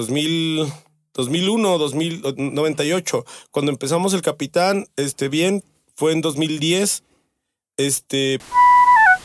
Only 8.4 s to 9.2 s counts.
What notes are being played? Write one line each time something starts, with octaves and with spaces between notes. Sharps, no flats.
B5
B5
A5
F#5